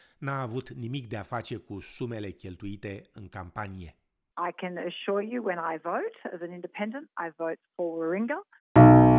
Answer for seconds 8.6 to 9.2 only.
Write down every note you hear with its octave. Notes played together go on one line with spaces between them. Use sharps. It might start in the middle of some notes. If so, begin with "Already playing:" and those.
B1